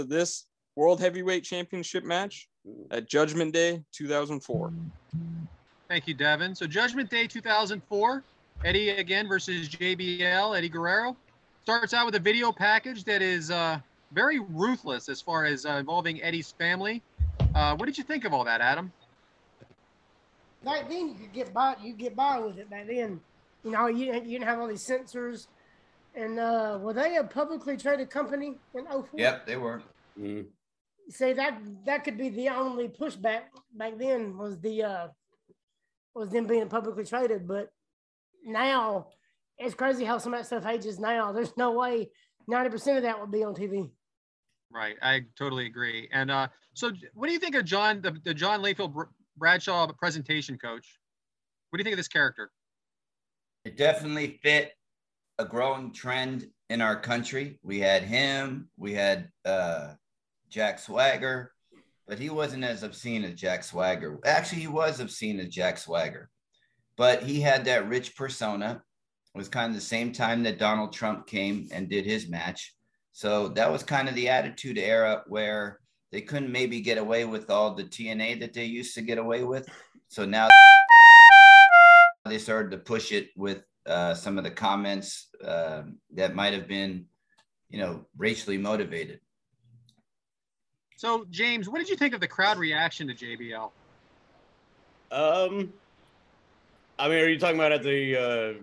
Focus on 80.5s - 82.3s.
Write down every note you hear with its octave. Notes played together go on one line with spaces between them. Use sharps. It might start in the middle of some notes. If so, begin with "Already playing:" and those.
Already playing: G5
A#5
G5
F5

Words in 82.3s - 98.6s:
they started to push it with uh, some of the comments um that might have been, you know, racially motivated. So, James, what did you think of the crowd reaction to JBL? Um, I mean, are you talking about at the uh,